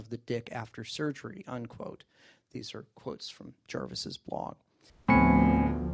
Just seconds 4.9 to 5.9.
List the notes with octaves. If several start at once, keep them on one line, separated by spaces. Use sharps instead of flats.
D2 A2 F3 B3 C4 G#5 C#7